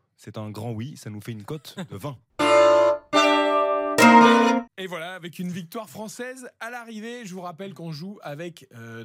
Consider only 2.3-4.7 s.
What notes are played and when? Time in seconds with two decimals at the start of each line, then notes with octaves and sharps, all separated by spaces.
2.39 A2 D4 F4
3.13 D4 G4 E5
3.98 A#3 C4 D#4 A#4
4.21 A3 B4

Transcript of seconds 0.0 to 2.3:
C'est un grand oui, ça nous fait une cote de 20.